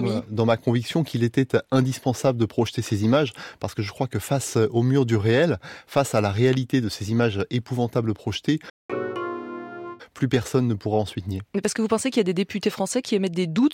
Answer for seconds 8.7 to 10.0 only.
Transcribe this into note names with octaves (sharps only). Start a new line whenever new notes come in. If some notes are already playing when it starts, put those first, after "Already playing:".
G#2 B2 F#4 G4 A4 C#5 E6
F4 C#6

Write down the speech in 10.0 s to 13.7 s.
plus personne ne pourra ensuite nier. Mais parce que vous pensez qu'il y a des députés français qui émettent des doutes